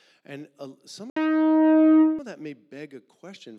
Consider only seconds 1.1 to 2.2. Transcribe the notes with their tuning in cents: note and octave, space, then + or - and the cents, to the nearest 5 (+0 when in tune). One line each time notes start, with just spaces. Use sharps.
D#4 +15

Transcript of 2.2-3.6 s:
of that may beg a question